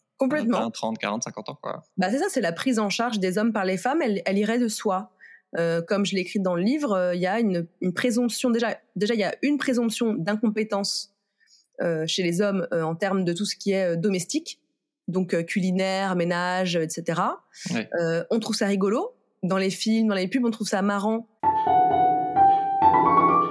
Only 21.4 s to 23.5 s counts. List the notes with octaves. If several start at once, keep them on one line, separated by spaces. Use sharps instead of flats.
A5
F#5
F#5
G5
A5
B5
C#6
C#6
D6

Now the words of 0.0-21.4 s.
Complètement. 20, 30, 40, 50 ans quoi. Bah c'est ça, c'est la prise en charge des hommes par les femmes. Elle, elle irait de soi. Euh, comme je l'ai écrit dans le livre, euh, il y a une, une présomption déjà. Déjà, il y a une présomption d'incompétence euh, chez les hommes euh, en termes de tout ce qui est euh, domestique, donc euh, culinaire, ménage, euh, etc. Ouais. Euh, on trouve ça rigolo dans les films, dans les pubs, on trouve ça marrant.